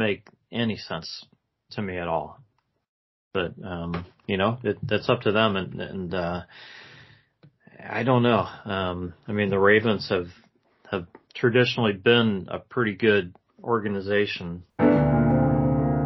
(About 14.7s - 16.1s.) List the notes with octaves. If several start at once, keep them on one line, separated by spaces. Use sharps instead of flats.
E2 A#2 E3 A3 D4
D2 D3
A#2 A#3
C3 C4
A#2 A#3
C3 C4
A#2 A#3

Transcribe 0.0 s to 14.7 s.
make any sense to me at all. But um, you know, it, that's up to them and and uh I don't know. Um I mean the Ravens have have traditionally been a pretty good organization